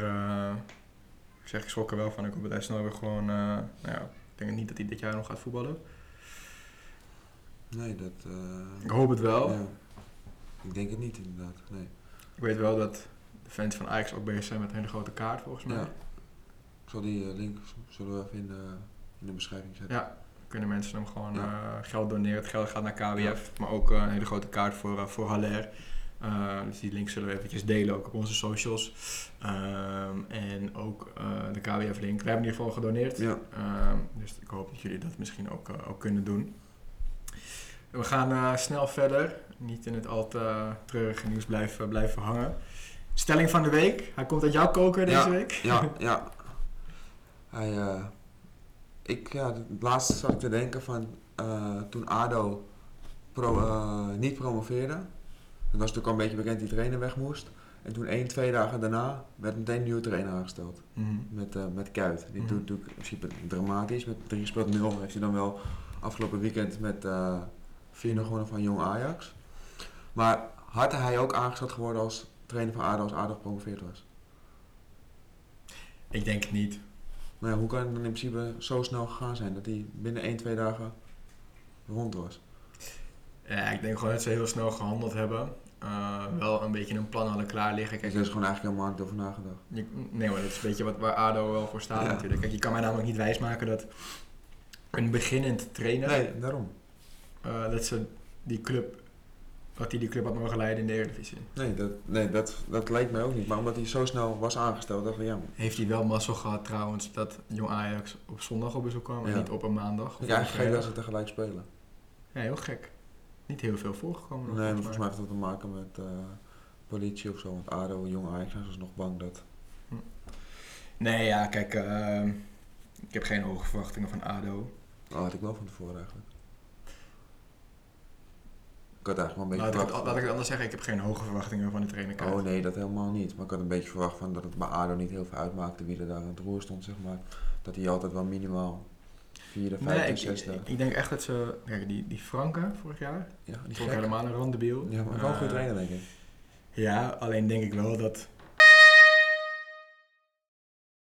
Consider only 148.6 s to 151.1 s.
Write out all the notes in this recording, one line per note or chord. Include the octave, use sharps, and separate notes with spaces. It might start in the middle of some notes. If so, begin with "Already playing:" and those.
Already playing: D#5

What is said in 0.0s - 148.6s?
eh, ik zeg, ik schrok er wel van. Ik hoop dat hij snel weer gewoon... eh, nou ja, ik denk niet dat hij dit jaar nog gaat voetballen. Nee, dat... Ik hoop het wel. Ja. Ik denk het niet, inderdaad. Nee. Ik weet wel dat de fans van Ajax ook bezig zijn met een hele grote kaart, volgens mij. Ja. Ik zal die link zullen we even in de, in de beschrijving zetten. Ja, kunnen mensen hem gewoon Ja. eh, geld doneren. Het geld gaat naar KWF, maar ook eh, een hele grote kaart voor, eh, voor Haller. Dus die link zullen we eventjes delen ook op onze socials. Ehm, en ook de KWF-link. We hebben in ieder geval gedoneerd. Ja. Ehm, dus ik hoop dat jullie dat misschien ook, ook kunnen doen. We gaan snel verder. Niet in het al te treurige nieuws blijven, blijven hangen. Stelling van de week. Hij komt uit jouw koker deze Ja, week. Ja, ja. Hij, ik, ja, het laatste zat ik te denken van eh, toen ADO pro, eh, niet promoveerde. Het was natuurlijk al een beetje bekend die trainer weg moest. En toen één, twee dagen daarna werd meteen een nieuwe trainer aangesteld. Mhm. Met, eh, met Kuit. Die Mhm. doet natuurlijk in principe dramatisch. Met 3 gespeeld 0 heeft hij dan wel afgelopen weekend met eh 4 gewonnen van Jong Ajax. Maar had hij ook aangesteld geworden als trainer van ADO als ADO gepromoveerd was? Ik denk niet. Maar ja, hoe kan het dan in principe zo snel gegaan zijn dat hij binnen 1, 2 dagen rond was? Ja, ik denk gewoon dat ze heel snel gehandeld hebben. Uh, wel een beetje een plan hadden klaar liggen. Kijk, er is gewoon eigenlijk helemaal niet over nagedacht. je, nee, maar dat is een beetje wat, waar ADO wel voor staat Ja. natuurlijk. Kijk, je kan mij namelijk niet wijsmaken dat een beginnend trainer, Nee, daarom. eh, dat ze die club, dat hij die club had mogen leiden in de Eredivisie. Nee, dat, nee dat, dat leek mij ook niet. Maar omdat hij zo snel was aangesteld, dacht ik, ja, Heeft hij wel mazzel gehad trouwens dat Jong Ajax op zondag op bezoek kwam en Ja. niet op een maandag. of op eigenlijk dat ze tegelijk spelen. Ja, heel gek. Niet heel veel voorgekomen. Nee, maar volgens mij heeft dat te maken met eh, politie of zo. Want ADO en Jong Ajax zijn dus nog bang dat... Nee, ja, kijk, eh, ik heb geen hoge verwachtingen van ADO. Dat had ik wel van tevoren eigenlijk. Ik had eigenlijk wel een beetje Laat ik, het, verwacht- laat ik het anders zeggen, ik heb geen hoge verwachtingen van de trainer. Oh nee, dat helemaal niet. Maar ik had een beetje verwacht van dat het bij ADO niet heel veel uitmaakte wie er daar aan het roer stond, zeg maar. Dat hij altijd wel minimaal vierde, Nee, vijfde, ik, zesde... ik, ik denk echt dat ze... Kijk, die, die Franke vorig jaar, ja, die ik helemaal een randebiel. Ja, maar wel een goede Eh, trainer, denk ik. Ja, alleen denk ik wel dat...